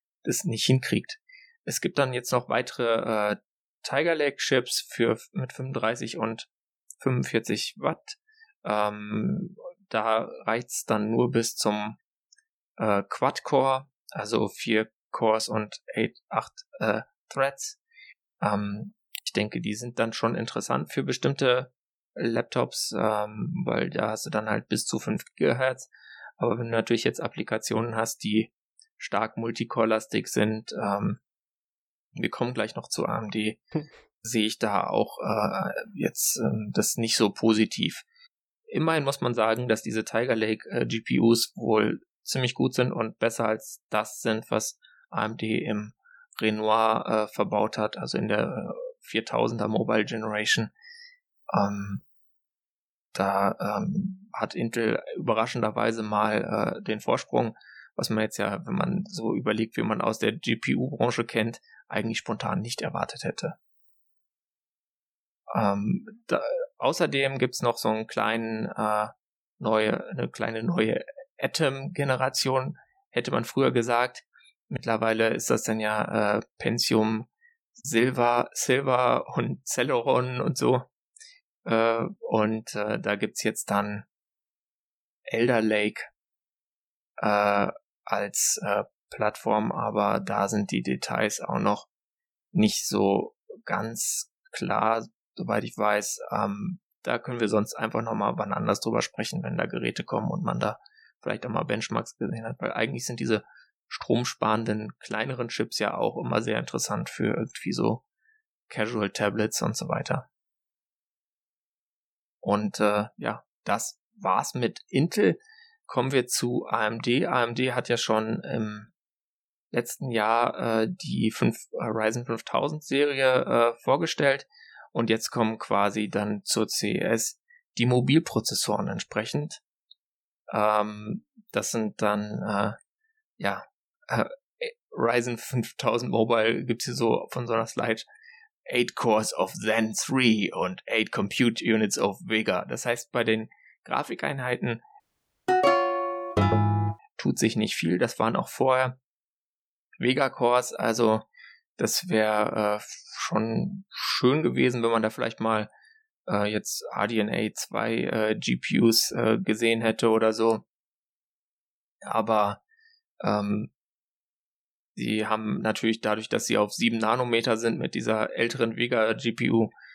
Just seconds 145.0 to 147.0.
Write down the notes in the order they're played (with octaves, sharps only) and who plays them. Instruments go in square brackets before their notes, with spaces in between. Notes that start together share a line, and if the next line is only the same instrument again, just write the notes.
[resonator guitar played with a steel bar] F#4
F4 C#5
[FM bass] G2 [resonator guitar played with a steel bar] E3 F4
[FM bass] G#2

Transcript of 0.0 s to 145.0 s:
das nicht hinkriegt. Es gibt dann jetzt noch weitere äh, Tiger Lake Chips für mit 35 und 45 Watt. Ähm, da reicht's dann nur bis zum äh, Quad-Core, also vier Cores und eight, acht äh, Threads. Ähm, ich denke, die sind dann schon interessant für bestimmte Laptops, ähm, weil da hast du dann halt bis zu 5 GHz. Aber wenn du natürlich jetzt Applikationen hast, die stark multicore-lastig sind, ähm, wir kommen gleich noch zu AMD, Hm. sehe ich da auch äh, jetzt ähm, das nicht so positiv. Immerhin muss man sagen, dass diese Tiger Lake äh, GPUs wohl ziemlich gut sind und besser als das sind, was AMD im Renoir äh, verbaut hat, also in der äh, 4000er Mobile Generation. Ähm, da ähm, hat Intel überraschenderweise mal äh, den Vorsprung, was man jetzt ja, wenn man so überlegt, wie man aus der GPU-Branche kennt, eigentlich spontan nicht erwartet hätte. Ähm, da, außerdem gibt's noch so einen kleinen äh, neue, eine kleine neue Atom-Generation, hätte man früher gesagt. Mittlerweile ist das dann ja äh, Pentium Silver, Silver und Celeron und so. Äh, und äh, da gibt's jetzt dann Elder Lake äh, als äh, Plattform, aber da sind die Details auch noch nicht so ganz klar, soweit ich weiß. Ähm, da können wir sonst einfach nochmal wann anders drüber sprechen, wenn da Geräte kommen und man da vielleicht auch mal Benchmarks gesehen hat, weil eigentlich sind diese stromsparenden kleineren Chips ja auch immer sehr interessant für irgendwie so Casual Tablets und so weiter. Und äh, ja, das war's mit Intel. Kommen wir zu AMD. AMD hat ja schon im letzten Jahr äh, die 5, äh, Ryzen 5000 Serie äh, vorgestellt und jetzt kommen quasi dann zur CES die Mobilprozessoren entsprechend. Ähm, das sind dann äh, ja äh, Ryzen 5000 Mobile gibt's hier so von so einer Slide 8 Cores of Zen 3 und 8 Compute Units of Vega. Das heißt, bei den Grafikeinheiten